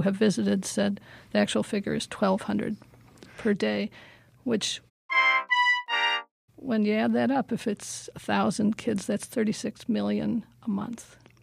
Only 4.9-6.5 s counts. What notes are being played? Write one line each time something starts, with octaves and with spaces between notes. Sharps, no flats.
G3 C4 E4 C6
B5
A#3 D4 G4 A#5